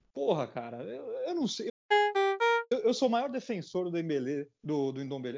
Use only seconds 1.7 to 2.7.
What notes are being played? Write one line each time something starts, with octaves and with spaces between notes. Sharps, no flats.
G#4
G4
A#4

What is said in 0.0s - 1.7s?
Porra, cara, eu, eu não sei.